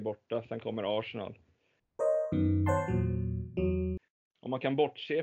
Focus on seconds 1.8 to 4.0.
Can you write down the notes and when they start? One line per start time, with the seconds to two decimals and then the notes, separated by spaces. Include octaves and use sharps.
1.99 A#4 C5 C#5 D#5
2.32 F#2 D#3 B3
2.66 C5 C#5 F#5 A5 C6
2.88 E2 A#2 F#3
3.57 E2 F#3